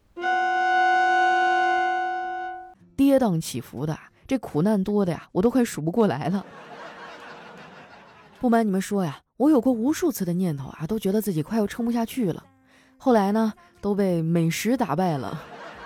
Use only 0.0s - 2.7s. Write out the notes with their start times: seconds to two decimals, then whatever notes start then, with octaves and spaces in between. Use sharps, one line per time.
0.18 F4 F#5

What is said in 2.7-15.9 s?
跌宕起伏的，这苦难多的呀，我都快数不过来了。不瞒你们说呀，我有过无数次的念头啊，都觉得自己快要撑不下去了。后来呢，都被美食打败了，